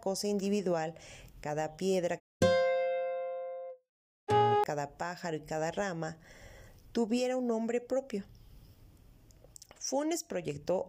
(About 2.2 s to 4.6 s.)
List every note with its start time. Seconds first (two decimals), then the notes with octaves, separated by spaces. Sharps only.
2.42 C5 F5
4.30 A#2 G#4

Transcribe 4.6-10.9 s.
cada pájaro y cada rama tuviera un nombre propio. Funes proyectó